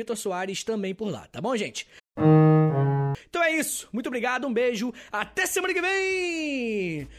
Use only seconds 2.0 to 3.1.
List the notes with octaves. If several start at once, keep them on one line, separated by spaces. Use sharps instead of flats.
D#3
C#3